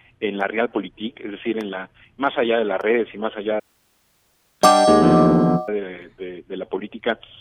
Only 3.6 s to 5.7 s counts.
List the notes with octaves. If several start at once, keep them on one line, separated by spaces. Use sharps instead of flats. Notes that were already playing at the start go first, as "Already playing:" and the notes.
G3 D4 G4 D#5 F#5 D6
D#2 G#3
E2 D3 F3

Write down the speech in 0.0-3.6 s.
en la realpolitik, es decir, en la más allá de las redes y más allá